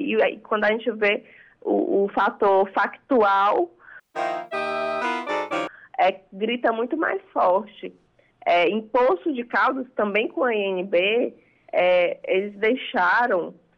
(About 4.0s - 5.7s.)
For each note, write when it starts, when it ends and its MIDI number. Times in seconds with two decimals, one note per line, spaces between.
4.16 4.39 51
4.16 4.39 53
4.16 4.39 58
4.16 4.39 63
4.16 4.39 64
4.52 4.98 39
4.52 4.98 67
4.52 4.98 75
4.52 4.98 76
5.02 5.20 59
5.02 5.20 64
5.02 5.20 65
5.02 5.20 70
5.02 5.20 71
5.27 5.41 44
5.27 5.41 66
5.27 5.41 69
5.27 5.41 74
5.51 5.64 43
5.51 5.64 51
5.51 5.64 53
5.51 5.64 64
5.51 5.64 73
5.51 5.64 74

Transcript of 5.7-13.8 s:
é, grita muito mais forte. É, em Poço de Caldas, também com a INB, é, eles deixaram